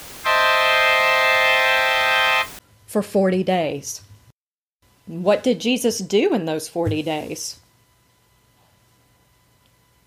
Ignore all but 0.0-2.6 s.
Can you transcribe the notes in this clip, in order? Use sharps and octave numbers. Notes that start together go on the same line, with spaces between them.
C5 D#5 E5 G5 A5 C6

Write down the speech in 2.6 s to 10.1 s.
for 40 days. What did Jesus do in those 40 days?